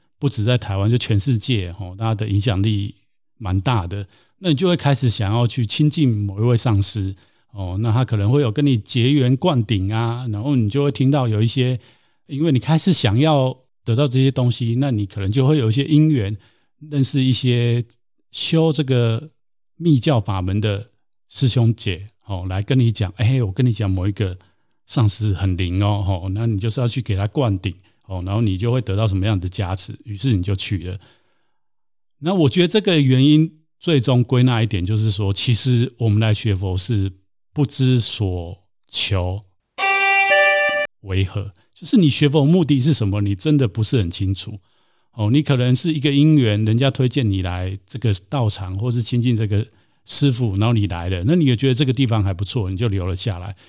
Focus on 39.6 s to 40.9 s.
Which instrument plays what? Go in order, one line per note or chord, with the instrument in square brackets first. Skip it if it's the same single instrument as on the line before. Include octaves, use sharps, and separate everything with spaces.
[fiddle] G4
[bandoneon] D5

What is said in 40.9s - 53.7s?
为何，就是你学佛目的是什么，你真的不是很清楚。哦，你可能是一个因缘，人家推荐你来这个道场，或是亲近这个。师傅，然后你来了，那你也觉得这个地方还不错，你就留了下来。